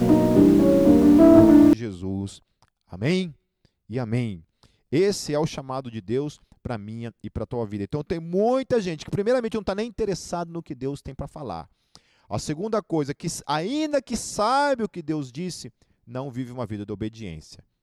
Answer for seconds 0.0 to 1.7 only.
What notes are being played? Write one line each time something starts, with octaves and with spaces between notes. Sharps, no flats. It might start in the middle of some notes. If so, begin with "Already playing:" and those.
Already playing: B2 F#3 A#3
D#4
A2 E3 G3 D4
C#4
D#2 D#3 G3 A#3 D4
D4
E4
A2 E3 A3 D#4
D4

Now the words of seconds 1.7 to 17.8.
Jesus. Amém? E amém. Esse é o chamado de Deus para minha e para a tua vida. Então tem muita gente que primeiramente não está nem interessado no que Deus tem para falar. A segunda coisa, que ainda que sabe o que Deus disse, não vive uma vida de obediência.